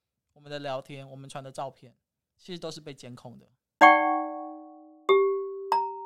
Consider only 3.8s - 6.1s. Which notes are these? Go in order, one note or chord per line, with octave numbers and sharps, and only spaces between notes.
D#4 D5 F#5 G5 C#6
G4
A#5